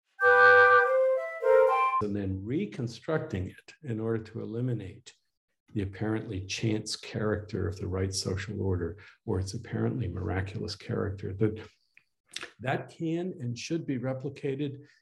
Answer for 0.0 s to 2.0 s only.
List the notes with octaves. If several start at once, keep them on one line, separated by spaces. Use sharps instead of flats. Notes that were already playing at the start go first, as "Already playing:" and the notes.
B4 G5 D6 G6
C5
E5
A4 A#4 C5
G5 A5 C6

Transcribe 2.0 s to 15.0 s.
and then reconstructing it in order to eliminate the apparently chance character of the right social order or its apparently miraculous character, that that can and should be replicated